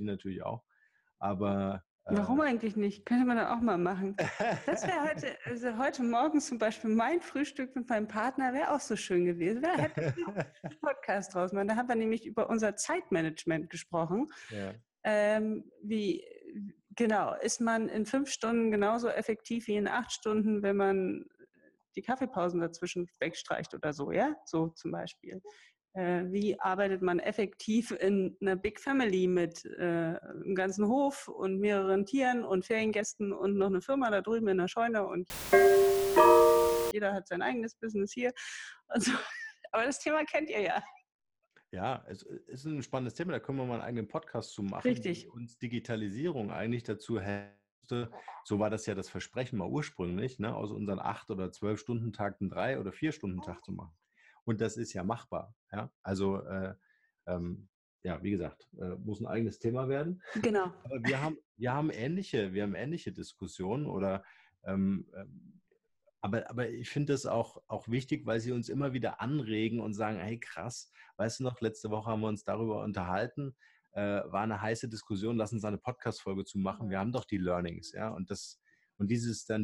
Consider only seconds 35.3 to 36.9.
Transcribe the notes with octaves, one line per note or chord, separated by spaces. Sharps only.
G4 D5 F5
F4 A#4 D#5 A#5 D6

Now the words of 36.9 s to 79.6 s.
jeder hat sein eigenes Business hier. So. Aber das Thema kennt ihr ja. Ja, es ist ein spannendes Thema, da können wir mal einen eigenen Podcast zu machen. Richtig. Wie uns Digitalisierung eigentlich dazu helfen so war das ja das Versprechen mal ursprünglich, ne, aus unseren acht oder zwölf Stunden Tag einen drei oder vier Stunden Tag zu machen. Und das ist ja machbar. Ja? Also äh, ähm, ja, wie gesagt, äh, muss ein eigenes Thema werden. Genau. Aber wir haben, wir haben ähnliche, wir haben ähnliche Diskussionen oder ähm, ähm, aber, aber ich finde das auch, auch wichtig, weil sie uns immer wieder anregen und sagen, hey krass, weißt du noch, letzte Woche haben wir uns darüber unterhalten, äh, war eine heiße Diskussion, lass uns eine Podcast-Folge zu machen. Wir haben doch die Learnings, ja, und das, und dieses dann